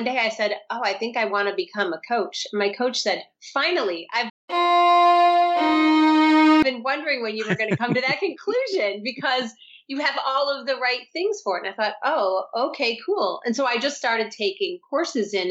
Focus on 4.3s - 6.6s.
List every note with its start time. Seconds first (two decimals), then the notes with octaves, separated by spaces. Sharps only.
4.50 F4
5.57 D#4